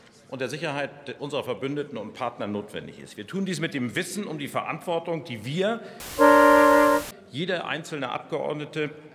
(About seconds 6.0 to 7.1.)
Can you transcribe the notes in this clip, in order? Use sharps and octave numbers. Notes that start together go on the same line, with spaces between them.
D4 A#4 C#5 C6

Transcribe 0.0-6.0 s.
und der Sicherheit unserer Verbündeten und Partner notwendig ist. Wir tun dies mit dem Wissen um die Verantwortung, die wir,